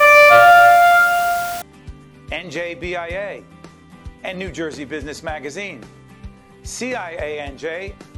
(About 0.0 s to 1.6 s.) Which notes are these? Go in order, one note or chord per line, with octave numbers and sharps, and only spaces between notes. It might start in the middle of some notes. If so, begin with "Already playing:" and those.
Already playing: D5
F5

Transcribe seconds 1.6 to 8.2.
NJBIA, and New Jersey Business Magazine, CIANJ,